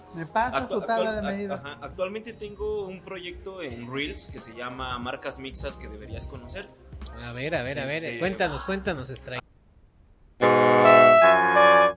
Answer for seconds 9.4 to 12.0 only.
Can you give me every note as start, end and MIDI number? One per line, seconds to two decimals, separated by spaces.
10.41 11.12 44
10.41 11.12 47
10.85 11.36 76
11.22 11.85 42
11.22 11.85 53
11.22 11.85 80
11.56 11.87 74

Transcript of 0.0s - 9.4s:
Me pasa Actu- tu tabla actual- de medidas. ajá, actualmente tengo un proyecto en Reels que se llama Marcas Mixas que deberías conocer. A ver, a ver, a ver, Este, cuéntanos, cuéntanos Striker.